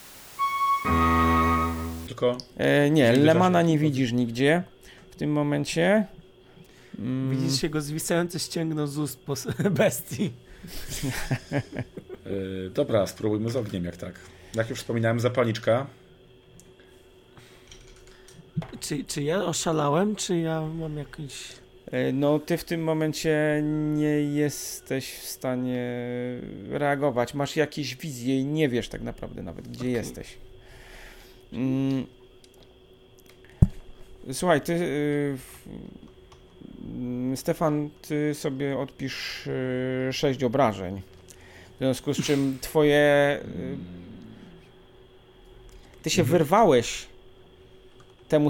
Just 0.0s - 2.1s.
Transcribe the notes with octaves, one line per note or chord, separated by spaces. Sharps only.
C#6
E2 C#6 D#6